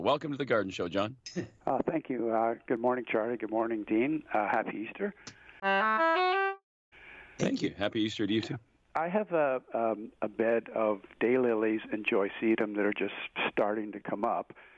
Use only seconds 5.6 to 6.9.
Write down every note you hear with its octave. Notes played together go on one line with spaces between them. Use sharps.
G3
A3
E4
F#4
G4